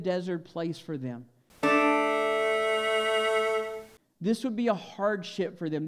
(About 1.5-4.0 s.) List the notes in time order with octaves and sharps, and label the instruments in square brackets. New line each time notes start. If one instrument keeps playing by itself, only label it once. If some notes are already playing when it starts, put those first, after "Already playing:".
[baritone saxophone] A3 [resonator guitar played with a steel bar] D4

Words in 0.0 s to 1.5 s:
desert place for them.